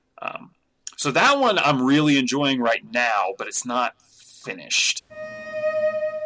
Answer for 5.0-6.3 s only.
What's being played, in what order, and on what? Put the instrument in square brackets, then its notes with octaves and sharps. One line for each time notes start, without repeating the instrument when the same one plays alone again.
[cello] D#5